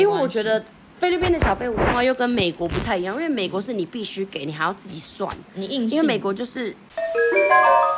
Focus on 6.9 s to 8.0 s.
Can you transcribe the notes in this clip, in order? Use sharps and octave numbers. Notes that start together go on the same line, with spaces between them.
E5
A#4 G#6
F4 G4 D5 D7
D#5 F#5 C6 G#6
C#5 D#5 F5 A#5 C6 D6
D#6